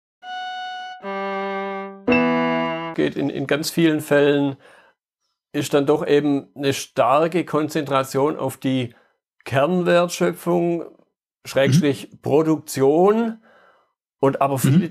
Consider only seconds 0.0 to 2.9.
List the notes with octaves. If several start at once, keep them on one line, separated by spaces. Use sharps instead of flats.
F#5
G3
E3 B3 E7